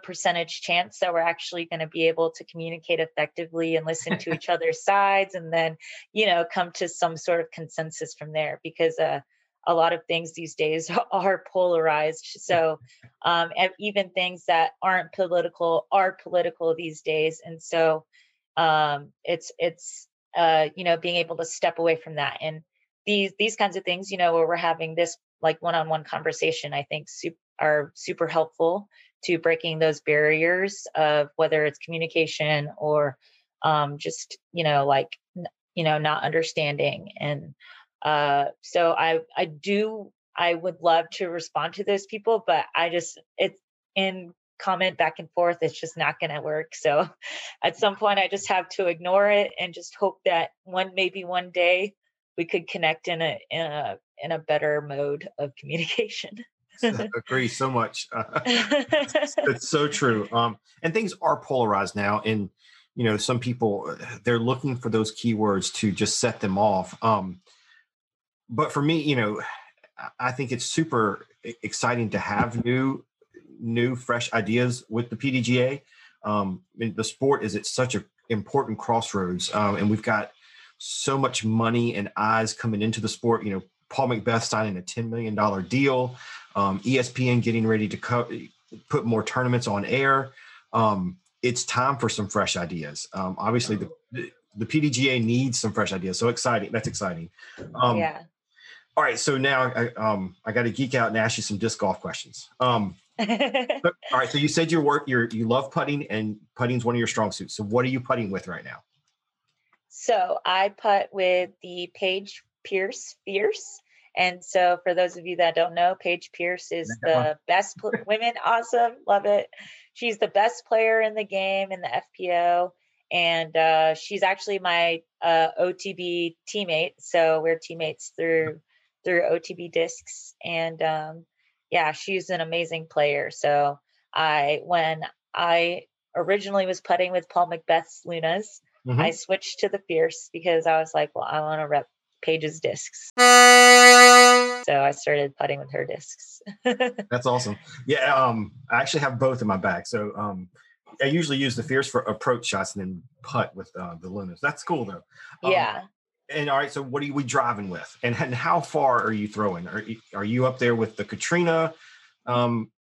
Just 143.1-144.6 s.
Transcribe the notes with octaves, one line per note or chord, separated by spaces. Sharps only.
B3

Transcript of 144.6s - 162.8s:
So I started putting with her discs. That's awesome. Yeah, um, I actually have both in my bag. So um, I usually use the Fierce for approach shots and then putt with uh, the Lunas. That's cool though. Um, yeah. And all right, so what are we driving with, and, and how far are you throwing? Are you, are you up there with the Catrina? Um,